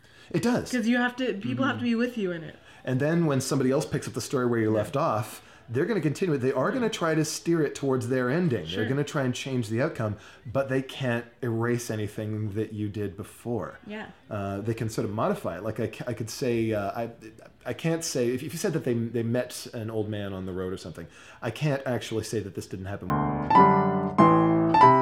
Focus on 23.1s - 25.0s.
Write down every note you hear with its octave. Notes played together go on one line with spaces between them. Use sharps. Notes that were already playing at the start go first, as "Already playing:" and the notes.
Already playing: E1 D2 D3 C6
A5
F#2 D3 G3 D4 B5
A1 A2 E3 C6
A5
C3 B5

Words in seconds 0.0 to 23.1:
It does. because you have to people have to Mm-hmm. be with you in it. And then when somebody else picks up the story where you left off, they're going to continue it. They are going to try to steer it towards their ending. Sure. They're going to try and change the outcome, but they can't erase anything that you did before. Yeah. Uh, they can sort of modify it. Like I, I could say, uh, I, I can't say if, if you said that they they met an old man on the road or something. I can't actually say that this didn't happen.